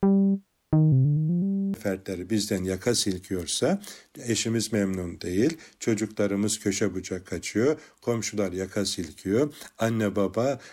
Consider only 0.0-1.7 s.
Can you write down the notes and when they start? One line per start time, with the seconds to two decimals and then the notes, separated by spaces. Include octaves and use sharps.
0.03 G3
0.73 D#3
0.92 C3
1.05 D3
1.17 D#3
1.29 F3
1.42 G3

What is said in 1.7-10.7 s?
fertleri bizden yaka silkiyorsa, eşimiz memnun değil, çocuklarımız köşe bucak kaçıyor, komşular yaka silkiyor, anne baba